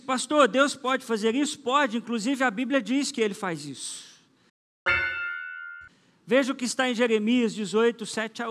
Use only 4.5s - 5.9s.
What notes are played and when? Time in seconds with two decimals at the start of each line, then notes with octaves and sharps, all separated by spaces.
4.86 F6 F#6 A6 C7 C#7 E7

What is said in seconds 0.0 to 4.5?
pastor, Deus pode fazer isso? Pode, inclusive a Bíblia diz que ele faz isso.